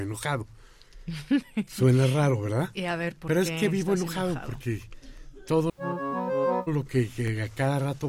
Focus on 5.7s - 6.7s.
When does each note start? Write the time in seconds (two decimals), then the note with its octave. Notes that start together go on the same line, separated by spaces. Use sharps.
5.79 C#3 F3 C#5
5.96 C#3 C#5
6.12 F#3 B3
6.28 C#3 C5
6.44 F#3 B3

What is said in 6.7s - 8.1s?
lo que, que, a cada rato